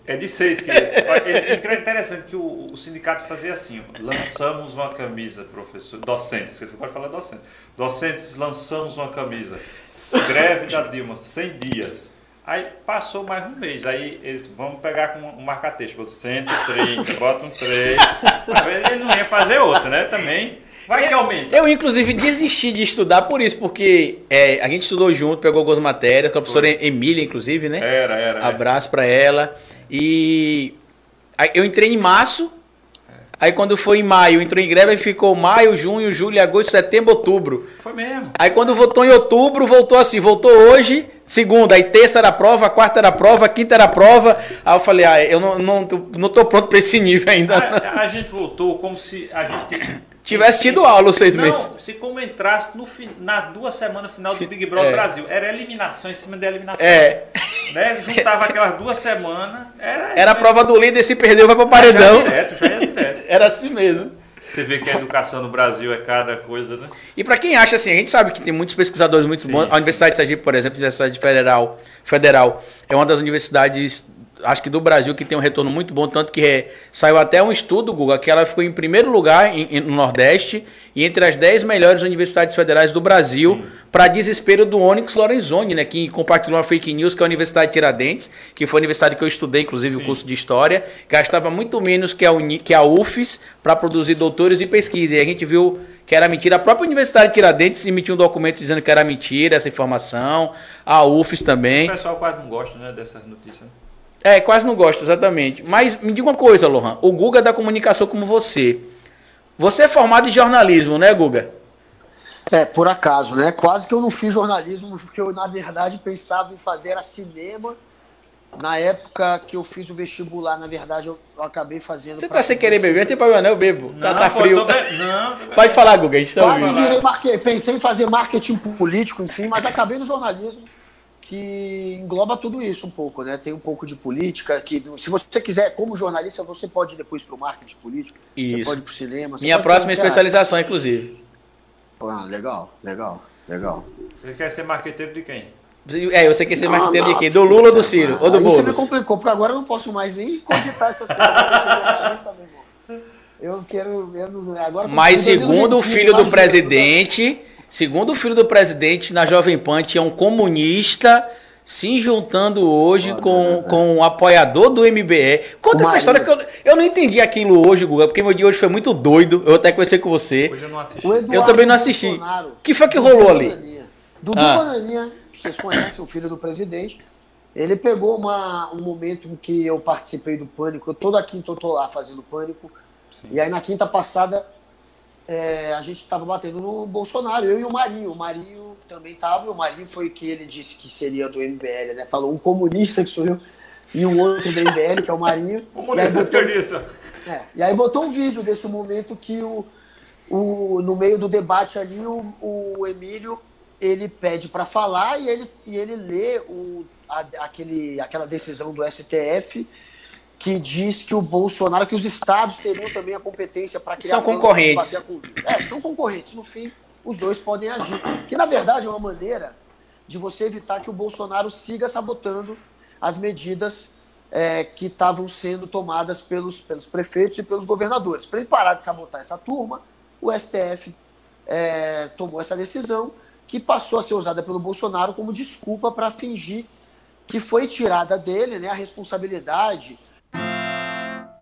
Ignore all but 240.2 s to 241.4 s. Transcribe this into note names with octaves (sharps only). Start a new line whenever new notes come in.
A2 F3 C4 E5 F5